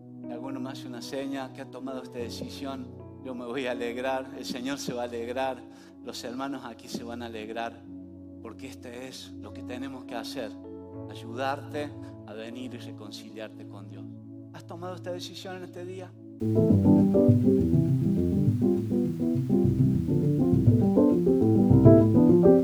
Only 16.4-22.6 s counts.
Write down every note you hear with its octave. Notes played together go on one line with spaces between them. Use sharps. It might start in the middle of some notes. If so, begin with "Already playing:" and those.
A2
E3 A3 E4
G2
E3 G3 B3 D4
G3
B3 D4 G4 D5
B2
G3 C4 G4
E2
C3 E3
C3
E3 G3
F2
D3 G3
B2
G3 C4 F4
A2
G3 B3 F4
E3
B3 E4
C3
G3 C4 F4
C2
C3 E3 G3
E2
D3 F3 B3 D4
D3
F3 C4 F4
C2
B2 A3
G3
B3 D4 A4 C5
F3
C4 G4
A2
G3 B3
C2
B2 A3 E4 G4
A2
E3 B3 D4
F3
C4 G4 D5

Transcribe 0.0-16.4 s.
alguno me hace una seña que ha tomado esta decisión yo me voy a alegrar, el Señor se va a alegrar, los hermanos aquí se van a alegrar, porque este es lo que tenemos que hacer, ayudarte a venir y reconciliarte con Dios. ¿Has tomado esta decisión en este día?